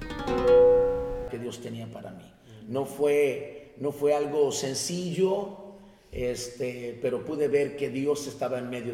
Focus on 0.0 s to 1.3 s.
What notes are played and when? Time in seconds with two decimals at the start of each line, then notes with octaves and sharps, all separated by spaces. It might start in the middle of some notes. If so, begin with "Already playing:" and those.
0.01 D#4
0.10 D4
0.19 C#4
0.27 B2 F#3 B3 C4
0.38 B3
0.47 C#4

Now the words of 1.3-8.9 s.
que Dios tenía para mí. No fue, no fue algo sencillo, este, pero pude ver que Dios estaba en medio